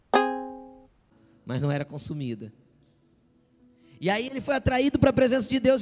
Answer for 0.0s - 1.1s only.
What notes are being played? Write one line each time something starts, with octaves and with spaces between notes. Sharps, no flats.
C4 G#4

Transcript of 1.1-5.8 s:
mas não era consumida. E aí ele foi atraído para a presença de Deus.